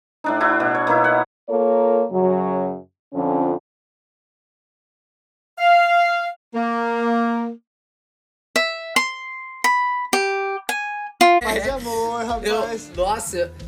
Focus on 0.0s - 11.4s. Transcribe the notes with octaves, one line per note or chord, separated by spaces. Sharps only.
A2 D4 D#4
D4 E4 F#4
B2
C#5
B2 A#3 D#4 E4
F#5
A#3 F4 A4 A#4 C#5
F#2 C#3 F#3
F2 D3 F3 C#4
F5
A#3
E5
C6
B5
G4
G#5
F4